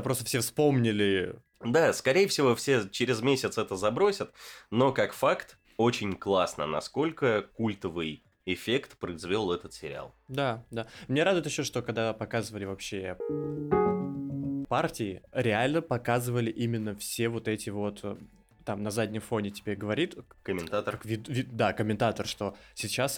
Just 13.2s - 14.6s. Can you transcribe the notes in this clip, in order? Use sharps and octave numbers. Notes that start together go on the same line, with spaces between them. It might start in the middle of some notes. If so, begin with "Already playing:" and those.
Already playing: G#4 A#4
D3
D3
D3
F#3 F#4 G#4
F#3
C#3
C#3
C#3
C#3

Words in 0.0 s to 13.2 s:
а просто все вспомнили. Да, скорее всего, все через месяц это забросят, но как факт, очень классно, насколько культовый эффект произвел этот сериал. Да, да. Мне радует еще, что когда показывали вообще